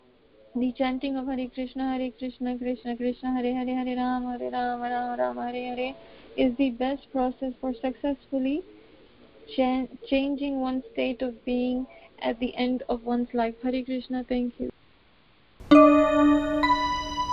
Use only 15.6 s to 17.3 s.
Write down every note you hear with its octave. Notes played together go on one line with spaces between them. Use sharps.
D4 D#5
B5